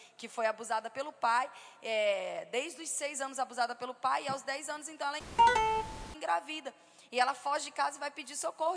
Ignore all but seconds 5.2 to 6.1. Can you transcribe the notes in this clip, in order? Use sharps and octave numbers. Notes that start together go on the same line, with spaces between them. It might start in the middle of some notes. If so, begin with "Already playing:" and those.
A#4
B4
A4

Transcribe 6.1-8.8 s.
engravida. E ela foge de casa e vai pedir socorro.